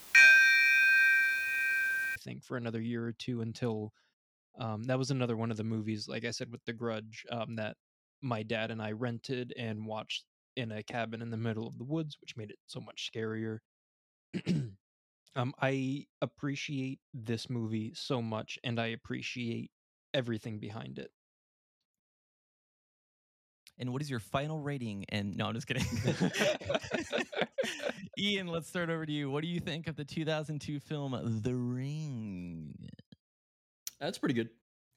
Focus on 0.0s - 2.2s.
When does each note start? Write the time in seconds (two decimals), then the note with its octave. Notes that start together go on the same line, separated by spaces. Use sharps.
0.15 G6 A#6 D7 D#7